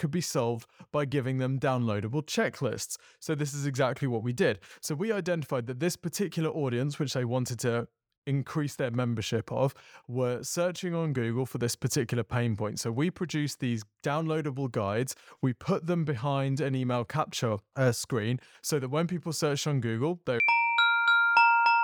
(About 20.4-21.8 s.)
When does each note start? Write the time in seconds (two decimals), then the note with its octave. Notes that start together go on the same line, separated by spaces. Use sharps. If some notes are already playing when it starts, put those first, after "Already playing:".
Already playing: D7
20.48 A#5
20.78 F6
21.08 F6
21.37 A#5
21.66 A#5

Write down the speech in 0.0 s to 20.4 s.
could be solved by giving them downloadable checklists. So this is exactly what we did. So we identified that this particular audience, which they wanted to increase their membership of were searching on Google for this particular pain point. So we produced these downloadable guides. We put them behind an email capture uh, screen so that when people searched on Google, they